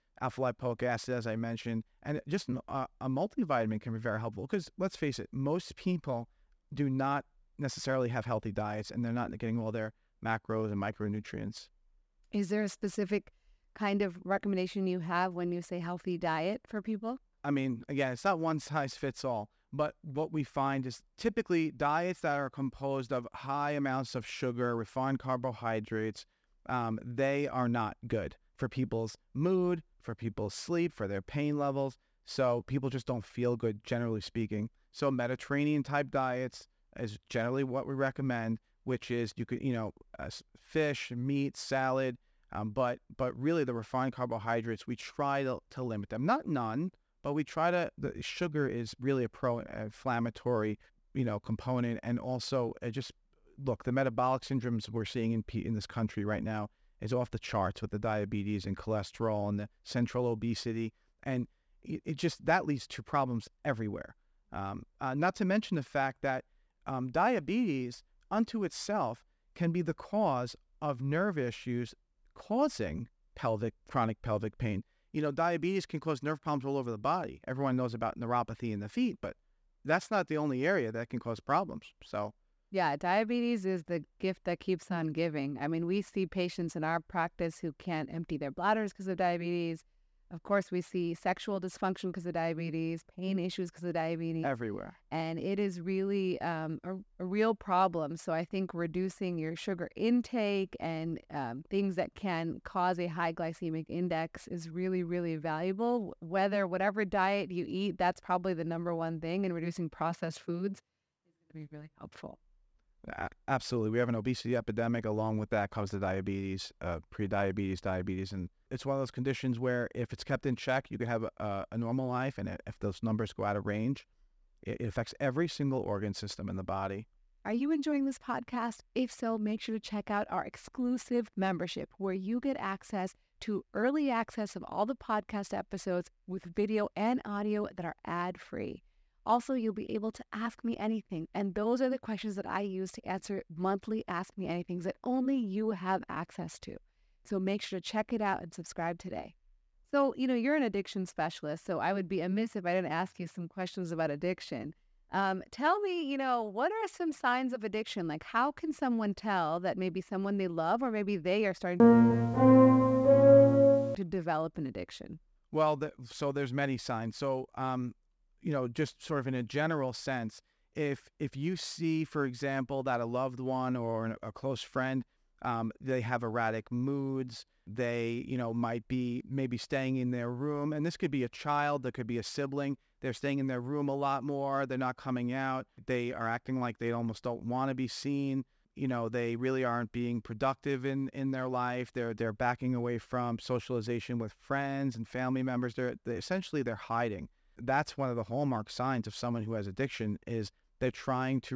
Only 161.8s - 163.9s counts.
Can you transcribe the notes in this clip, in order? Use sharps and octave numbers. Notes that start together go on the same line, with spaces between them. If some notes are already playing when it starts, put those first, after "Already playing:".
Already playing: A#2 A#3
A#2 C4
A#2 C#4